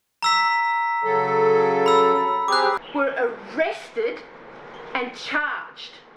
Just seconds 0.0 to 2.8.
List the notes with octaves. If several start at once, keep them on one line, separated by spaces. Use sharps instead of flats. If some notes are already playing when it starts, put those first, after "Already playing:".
A#5 E6 B6
C#3 F#3 A4
B5 E6
C4 G4 G#4 D6 F#6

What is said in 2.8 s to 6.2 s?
were arrested and charged.